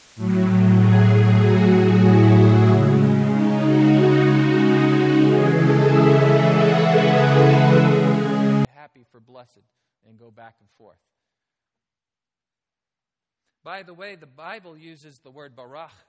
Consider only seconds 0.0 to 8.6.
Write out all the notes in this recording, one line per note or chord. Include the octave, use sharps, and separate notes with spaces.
A2 F#3
G#4
F#4
E4
E4
C#3 G#3
D#4
F#4
C#3 E3 G#3 G#4
A4
E5
E5
F#5
B4
A4
C#3 G#3 G#4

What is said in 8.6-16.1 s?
happy for blessed and go back and forth. By the way, the Bible uses the word barak